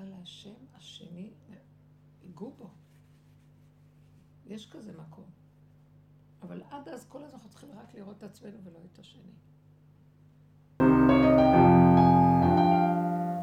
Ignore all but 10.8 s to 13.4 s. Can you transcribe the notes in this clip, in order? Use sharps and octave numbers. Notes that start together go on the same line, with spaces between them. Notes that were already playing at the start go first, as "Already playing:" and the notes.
Already playing: C2 C3 D#3 C5
C#5
D#5
G5
F2 C3 F3
G#5
G2 F3 G5
G5
F5